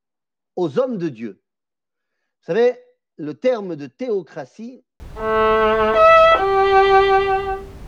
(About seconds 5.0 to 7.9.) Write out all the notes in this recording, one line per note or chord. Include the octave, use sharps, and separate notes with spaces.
A3
E5
G4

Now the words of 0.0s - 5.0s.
aux hommes de Dieu. Vous savez, le terme de théocratie